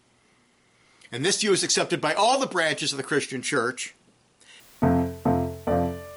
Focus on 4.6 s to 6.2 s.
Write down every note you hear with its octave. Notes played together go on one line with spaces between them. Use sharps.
F2 C3 F3
F2 C3 F3
F2 C3 F3 D5